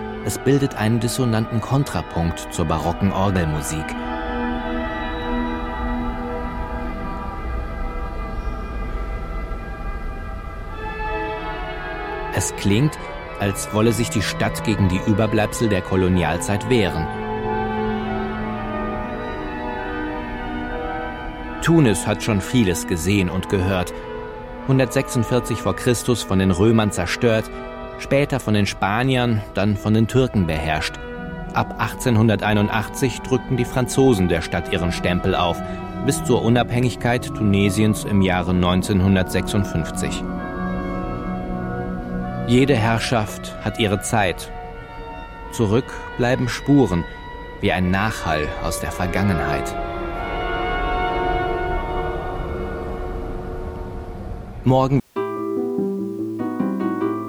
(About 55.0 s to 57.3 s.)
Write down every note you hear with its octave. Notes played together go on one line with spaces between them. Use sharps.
A2 E4 G4
A2
B3
G3
A2
A2
B3 D#4 F#4
G3 C4 E4
A2 D#4 F#4
A2 E4 G4